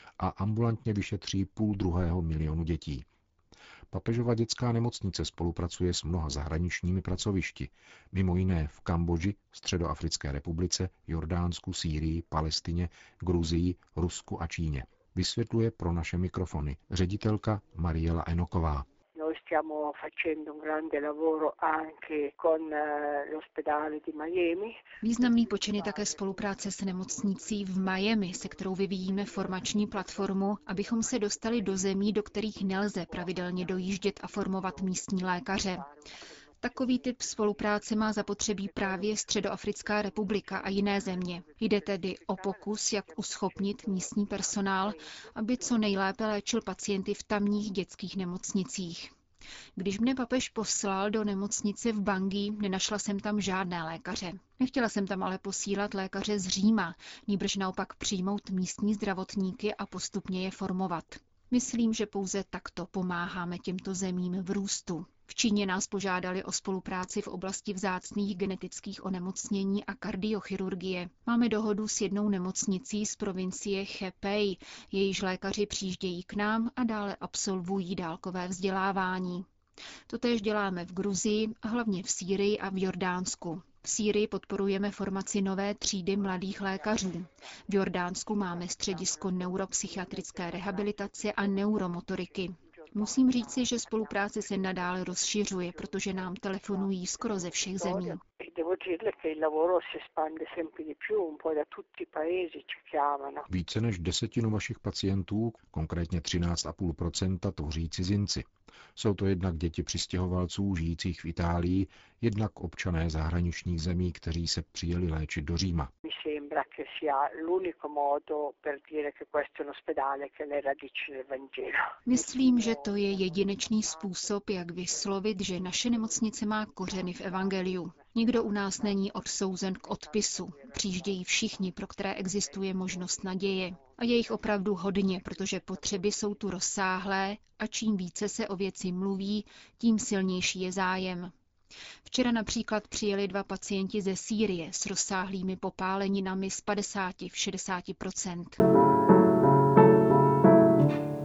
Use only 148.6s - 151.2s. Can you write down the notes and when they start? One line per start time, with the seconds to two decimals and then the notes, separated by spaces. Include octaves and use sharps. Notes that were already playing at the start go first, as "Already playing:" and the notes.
Already playing: C#3 F#3 A3 E4 A4
148.74 C#3
149.08 F#3 A3 E4 A4
149.43 C#3
149.76 F#3 A3 E4 A4
150.10 C#3
150.44 F#3 A3 E4 A4
150.78 D3